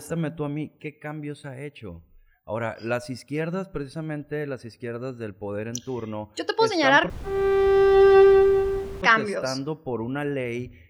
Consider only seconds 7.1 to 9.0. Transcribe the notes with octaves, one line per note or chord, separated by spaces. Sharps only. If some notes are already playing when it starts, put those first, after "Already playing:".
G4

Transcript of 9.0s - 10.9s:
cambios. protestando por una ley